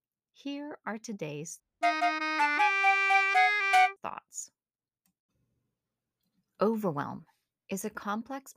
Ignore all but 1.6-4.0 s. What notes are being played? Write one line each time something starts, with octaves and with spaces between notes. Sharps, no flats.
D#4 F5
D#4 F5
D#4
D4 A5
G4 G#5
G5
G5
G#4 F#5
G4
F#5